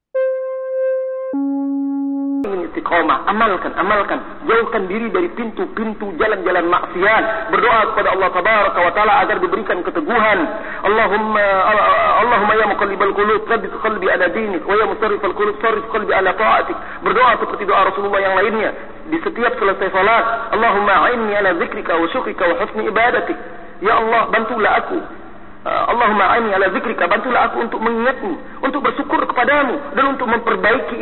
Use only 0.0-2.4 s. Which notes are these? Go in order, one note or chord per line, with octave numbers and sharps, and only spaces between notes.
C5
C#4